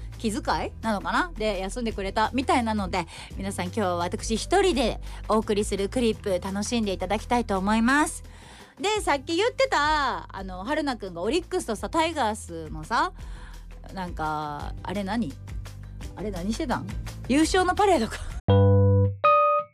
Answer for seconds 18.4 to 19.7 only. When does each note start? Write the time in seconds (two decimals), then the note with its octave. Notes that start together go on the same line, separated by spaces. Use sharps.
18.48 G2 B4
19.24 D5 D#6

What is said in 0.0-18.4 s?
気遣いなのかなで休んでくれたみたいなので皆さん今日私一人でお送りするクリップ楽しんでいただきたいと思います。でさっき言ってたあの春菜くんがオリックスとさタイガースのさなんかあれ何？あれ何してたん？優勝のパレードか。